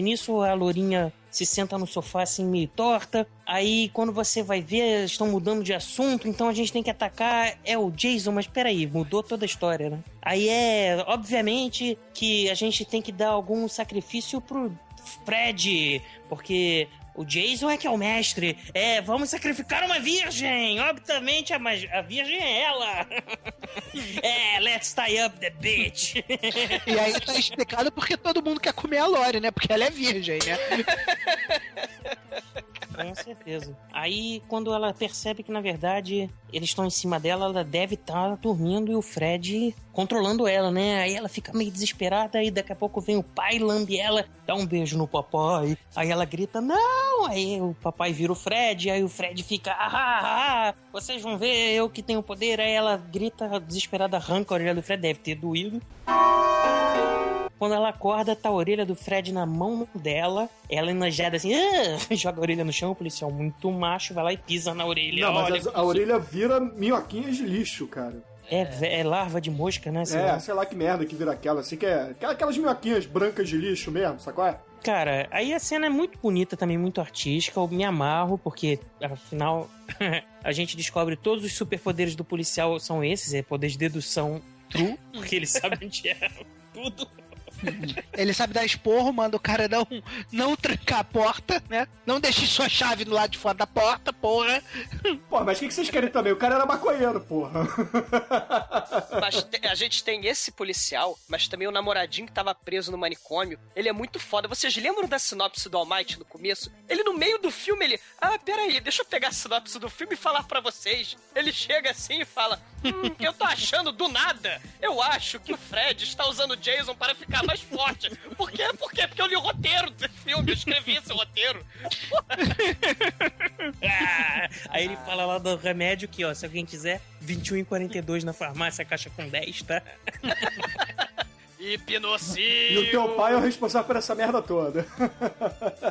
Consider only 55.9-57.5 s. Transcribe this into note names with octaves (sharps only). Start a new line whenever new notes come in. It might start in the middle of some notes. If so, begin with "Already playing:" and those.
E4 F4 G4 D#5 G5 B5 C#6
C#4 C5 A5
F#4 G4 A#4